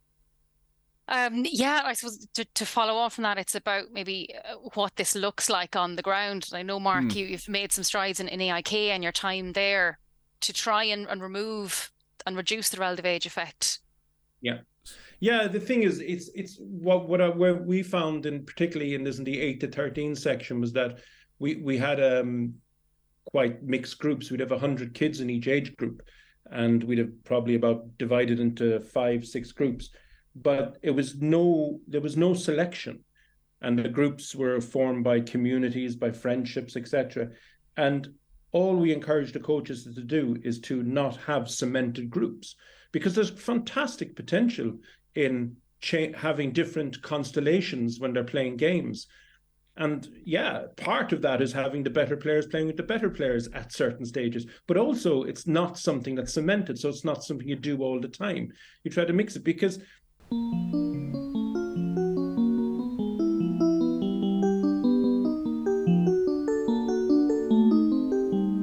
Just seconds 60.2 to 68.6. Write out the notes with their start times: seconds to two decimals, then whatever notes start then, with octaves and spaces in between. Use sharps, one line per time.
60.32 A#3
60.52 F3
60.73 D4
60.94 C#3
61.14 C#4
61.35 A3
61.55 F4
61.76 F3
61.97 F#4
62.17 C#4
62.37 A#3
62.58 A#3
62.79 B3
62.99 G#3
63.19 E4
63.40 F3
63.60 E4
63.81 B3
64.02 G3
64.23 G3
64.43 G4
64.63 D4
64.84 B3
65.04 B3
65.25 D#4
65.45 A#3
65.66 G4
65.87 F3
66.07 F#4
66.27 D4
66.48 A4
66.68 A#3
66.88 F#4
67.10 D4
67.29 A4
67.51 A3
67.71 D#4
67.92 C4
68.12 G4
68.32 G3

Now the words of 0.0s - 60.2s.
um, yeah, I suppose to, to follow on from that, it's about maybe uh, what this looks like on the ground. I know, Mark, mm. you, you've made some strides in, in AIK and your time there to try and, and remove and reduce the relative age effect. Yeah. Yeah, the thing is, it's it's what what, I, what we found, in particularly in this in the eight to thirteen section, was that we we had um quite mixed groups. We'd have hundred kids in each age group, and we'd have probably about divided into five six groups but it was no there was no selection and the groups were formed by communities by friendships etc and all we encourage the coaches to do is to not have cemented groups because there's fantastic potential in cha- having different constellations when they're playing games. And yeah, part of that is having the better players playing with the better players at certain stages. But also, it's not something that's cemented. So it's not something you do all the time. You try to mix it because